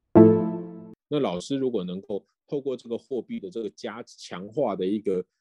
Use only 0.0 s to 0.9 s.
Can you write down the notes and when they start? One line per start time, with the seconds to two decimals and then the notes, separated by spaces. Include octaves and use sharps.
0.15 A2 F3 A3 E4 A4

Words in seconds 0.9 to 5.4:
那老师如果能够透过这个货币的这个加强化的一个